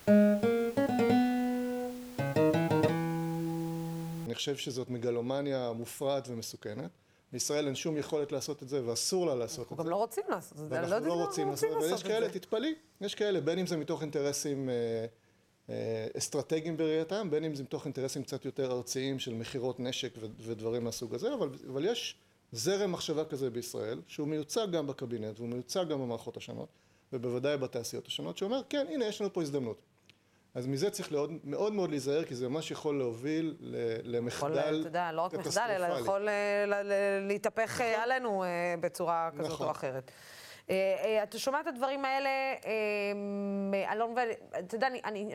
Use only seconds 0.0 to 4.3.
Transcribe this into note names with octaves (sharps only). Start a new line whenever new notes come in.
G#3
A#3
C#4
B3
A#3
B3
C#3
D#3
E3
D#3
D#3
E3